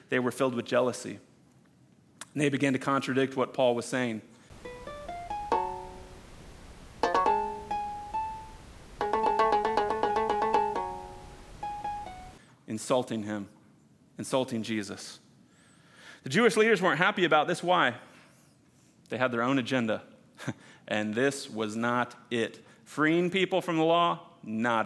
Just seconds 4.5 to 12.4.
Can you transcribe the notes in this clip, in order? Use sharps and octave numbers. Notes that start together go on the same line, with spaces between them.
B4
D5
F5
G#5
F#3 A5
F3
F#3
G#3 A5
G#5
A5
G#3
A3
G#3 A5
A3 G#5
G#3
A3 F#5
G#3
A3 B4
G#3
G#5
A3
G#3 G#5
A3
G#3 A5
F#3 G#5
G#5
G#5
F#5